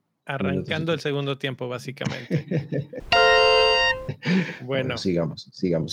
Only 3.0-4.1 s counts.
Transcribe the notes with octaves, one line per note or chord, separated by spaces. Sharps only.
A4 C5 F5 A#5 F6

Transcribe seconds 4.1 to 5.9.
Bueno, sigamos, sigamos.